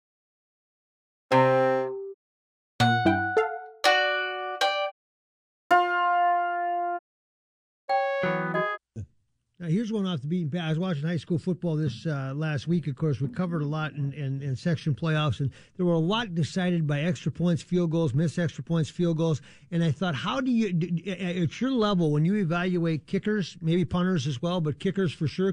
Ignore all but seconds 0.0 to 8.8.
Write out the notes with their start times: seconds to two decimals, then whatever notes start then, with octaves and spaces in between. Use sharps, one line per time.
1.32 C3 C4
2.80 A#2 F#5
3.05 G2 E4 G5
3.37 A4 F5
3.84 F#4 D5
4.61 D5 G5
5.71 F4
7.89 C#5 G5
8.23 E3 F#3 B3
8.54 F#4 G#4 D#5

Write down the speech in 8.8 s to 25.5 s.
Now, here's one off the beaten path. I was watching high school football this uh, last week. Of course, we covered a lot in, in, in, section playoffs, and there were a lot decided by extra points, field goals, missed extra points, field goals. And I thought, how do you, at your level, when you evaluate kickers, maybe punters as well, but kickers for sure,